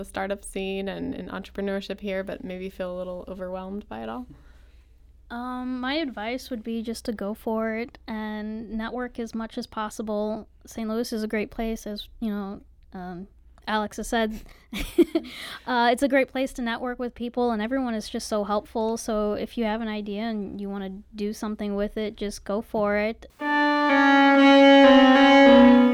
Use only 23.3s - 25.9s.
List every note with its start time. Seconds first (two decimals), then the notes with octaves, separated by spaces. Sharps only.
23.43 D4
23.89 C#4
24.37 C#4
24.84 C4
25.16 C#4
25.46 B3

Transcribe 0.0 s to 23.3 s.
the startup scene and in entrepreneurship here, but maybe feel a little overwhelmed by it all? Um, my advice would be just to go for it and network as much as possible. St. Louis is a great place, as you know. Um, Alex has said, uh, it's a great place to network with people, and everyone is just so helpful. So if you have an idea and you want to do something with it, just go for it,